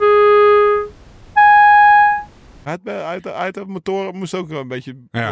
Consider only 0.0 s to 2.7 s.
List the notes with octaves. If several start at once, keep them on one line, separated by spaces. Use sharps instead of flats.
G#4
G#5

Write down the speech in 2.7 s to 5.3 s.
Uit, uit, uit de motoren moest ook een beetje Ja.